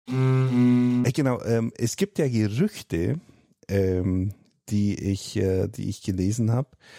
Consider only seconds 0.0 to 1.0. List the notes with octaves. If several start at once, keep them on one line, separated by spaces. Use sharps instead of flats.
C3
B2